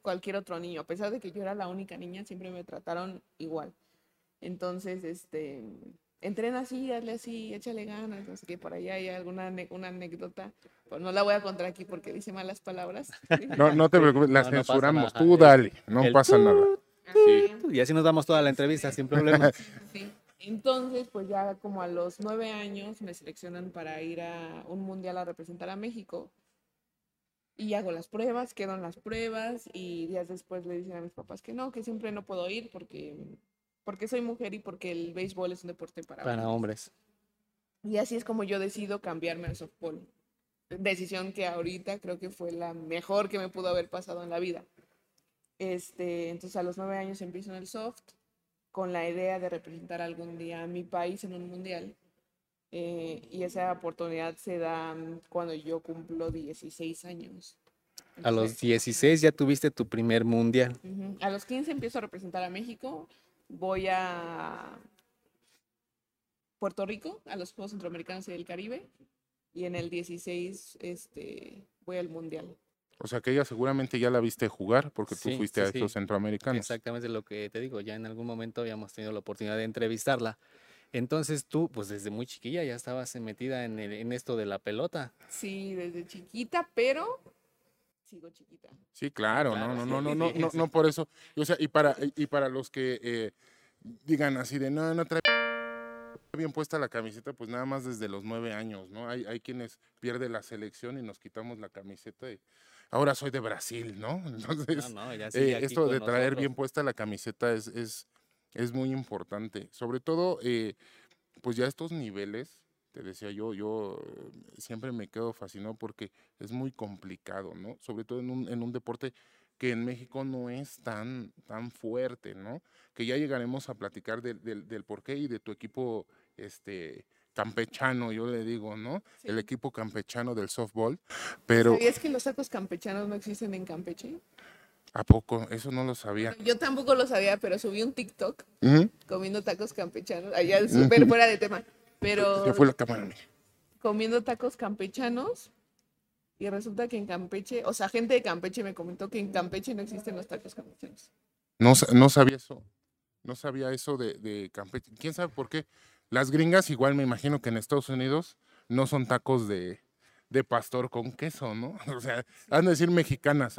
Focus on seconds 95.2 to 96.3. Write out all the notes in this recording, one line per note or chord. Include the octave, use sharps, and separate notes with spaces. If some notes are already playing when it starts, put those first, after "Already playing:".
A#3 D5